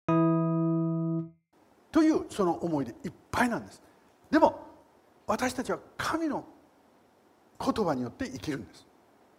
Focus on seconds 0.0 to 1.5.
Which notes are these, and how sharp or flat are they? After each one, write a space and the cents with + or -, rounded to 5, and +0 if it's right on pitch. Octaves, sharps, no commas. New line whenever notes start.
E3 +0 E4 -10 D#6 +0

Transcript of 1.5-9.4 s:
というその思いでいっぱいなんです。でも私たちは神の言葉によって生きるんです。